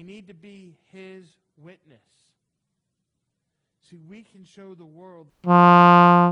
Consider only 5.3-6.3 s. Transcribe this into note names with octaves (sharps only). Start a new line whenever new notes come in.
F3